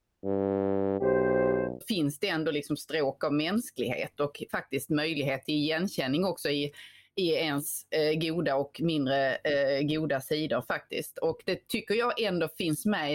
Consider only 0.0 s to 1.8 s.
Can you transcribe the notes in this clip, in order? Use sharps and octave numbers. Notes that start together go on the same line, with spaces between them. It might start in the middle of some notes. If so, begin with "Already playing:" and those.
G2
B1 G4 C5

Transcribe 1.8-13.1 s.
finns det ändå liksom stråk av mänsklighet och faktiskt möjlighet till igenkänning också i, i ens eh, goda och mindre eh, goda sidor faktiskt. Och det tycker jag ändå finns med